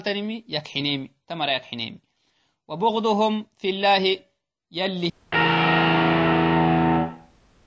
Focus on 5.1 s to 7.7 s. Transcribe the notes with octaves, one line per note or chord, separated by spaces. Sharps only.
E2 A#4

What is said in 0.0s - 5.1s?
تنمي يك حنيمي. تمر يك حنيمي. وبغضهم في الله يلي